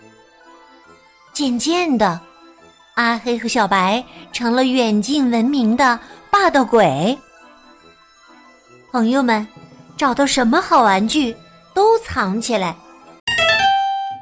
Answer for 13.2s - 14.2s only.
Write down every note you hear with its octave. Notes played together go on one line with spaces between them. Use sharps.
A#5
E5
A5
G5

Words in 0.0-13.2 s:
渐渐的，阿黑和小白成了远近闻名的霸道鬼。朋友们找到什么好玩具都藏起来，